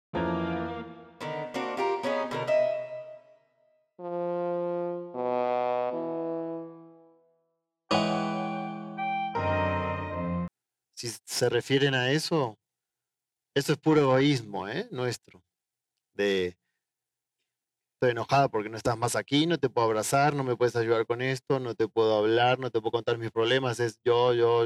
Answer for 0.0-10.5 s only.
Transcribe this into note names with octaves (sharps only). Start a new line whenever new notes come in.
F2 E3 F3 A#3 C#4 A4 A#5 G#6
D3 D#3 B3
A#3 C4 D4 F#4
F4 G4 A#4
B3 C#4 D#4 G#4
B2 D3 A#4
D#5 E5
F3
B2
E3
E3 G#3 B4 C#5 F#5 G5
G5
F#2 D3 C4 A#4 D#5
F2 C5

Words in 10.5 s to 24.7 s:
Si se refieren a eso, eso es puro egoísmo, ¿eh? Nuestro. De, estoy enojada porque no estás más aquí, no te puedo abrazar, no me puedes ayudar con esto, no te puedo hablar, no te puedo contar mis problemas, es yo, yo,